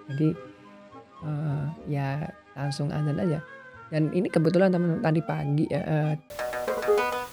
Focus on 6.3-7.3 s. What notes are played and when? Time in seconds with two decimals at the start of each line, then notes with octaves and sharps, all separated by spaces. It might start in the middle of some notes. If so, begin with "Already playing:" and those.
Already playing: D5
6.39 B2
6.53 B2
6.67 B2 C5
6.77 B4
6.82 B2
6.87 G#4
6.97 B3 B4
7.12 B3